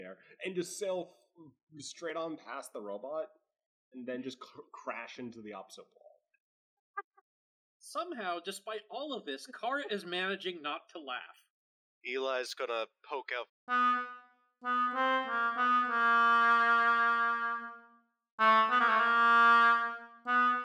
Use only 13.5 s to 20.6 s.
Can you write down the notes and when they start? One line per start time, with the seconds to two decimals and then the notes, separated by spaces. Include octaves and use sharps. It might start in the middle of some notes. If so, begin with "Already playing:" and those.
13.69 B3
14.64 B3
14.95 C4
15.27 A#3
15.57 B3
15.89 A#3
18.40 A3
18.70 B3
18.80 A#3
18.89 A3
19.00 A#3
20.27 B3